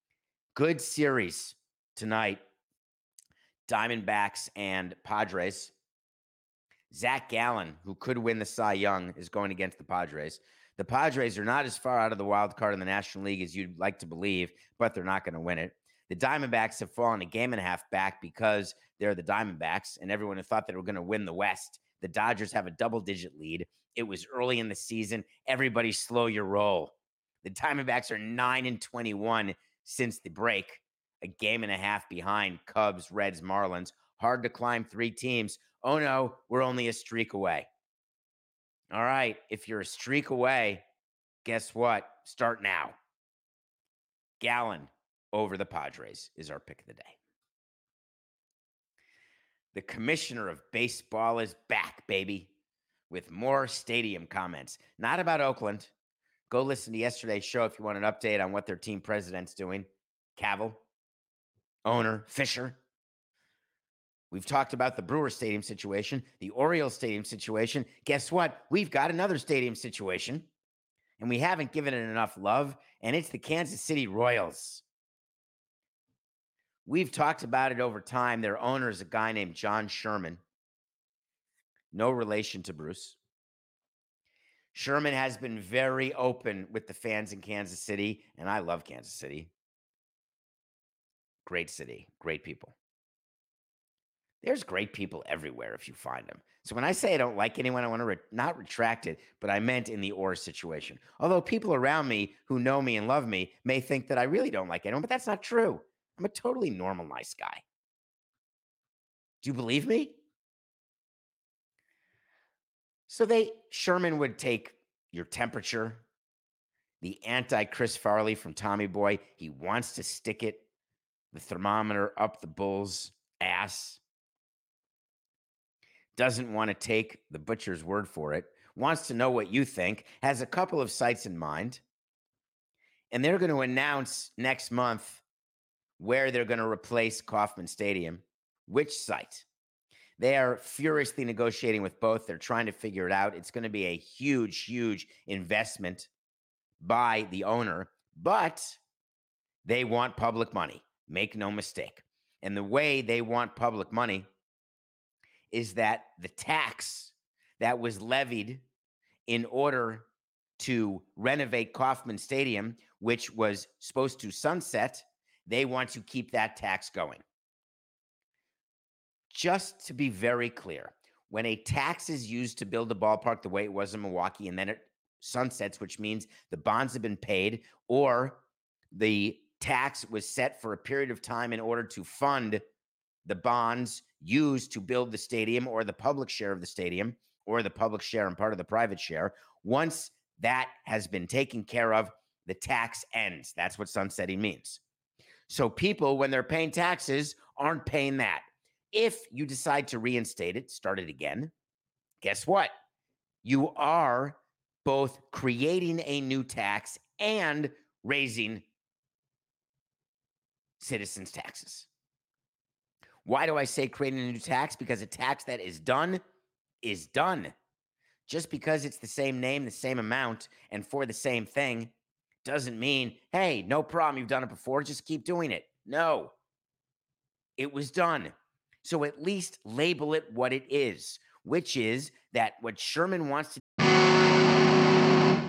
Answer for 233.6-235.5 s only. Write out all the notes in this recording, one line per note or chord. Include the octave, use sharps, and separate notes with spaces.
D#2 F#3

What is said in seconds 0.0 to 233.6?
Good series tonight. Diamondbacks and Padres. Zach Gallen, who could win the Cy Young, is going against the Padres. The Padres are not as far out of the wild card in the National League as you'd like to believe, but they're not going to win it. The Diamondbacks have fallen a game and a half back because they're the Diamondbacks, and everyone who thought they were going to win the West. The Dodgers have a double digit lead. It was early in the season. Everybody slow your roll. The Diamondbacks are 9 and 21 since the break, a game and a half behind Cubs, Reds, Marlins. Hard to climb three teams. Oh no, we're only a streak away. All right, if you're a streak away, guess what? Start now. Gallen over the Padres is our pick of the day. The commissioner of baseball is back, baby, with more stadium comments. Not about Oakland, Go listen to yesterday's show if you want an update on what their team president's doing. Kaval, owner, Fisher. We've talked about the Brewer Stadium situation, the Orioles Stadium situation. Guess what? We've got another stadium situation, and we haven't given it enough love, and it's the Kansas City Royals. We've talked about it over time. Their owner is a guy named John Sherman, no relation to Bruce. Sherman has been very open with the fans in Kansas City, and I love Kansas City. Great city, great people. There's great people everywhere if you find them. So when I say I don't like anyone, I want to re- not retract it, but I meant in the Oher situation. Although people around me who know me and love me may think that I really don't like anyone, but that's not true. I'm a totally normal, nice guy. Do you believe me? So they Sherman would take your temperature, the anti Chris Farley from Tommy Boy. He wants to stick it, the thermometer up the bull's ass. Doesn't want to take the butcher's word for it, wants to know what you think, has a couple of sites in mind. And they're going to announce next month where they're going to replace Kauffman Stadium, which site. They are furiously negotiating with both. They're trying to figure it out. It's going to be a huge, huge investment by the owner, but they want public money. Make no mistake. And the way they want public money is that the tax that was levied in order to renovate Kauffman Stadium, which was supposed to sunset, they want to keep that tax going. Just to be very clear, when a tax is used to build a ballpark the way it was in Milwaukee and then it sunsets, which means the bonds have been paid or the tax was set for a period of time in order to fund the bonds used to build the stadium or the public share of the stadium or the public share and part of the private share. Once that has been taken care of, the tax ends. That's what sunsetting means. So people, when they're paying taxes, aren't paying that. If you decide to reinstate it, start it again, guess what? You are both creating a new tax and raising citizens' taxes. Why do I say creating a new tax? Because a tax that is done is done. Just because it's the same name, the same amount, and for the same thing doesn't mean, hey, no problem. You've done it before. Just keep doing it. No, it was done. So at least label it what it is, which is that what Sherman wants to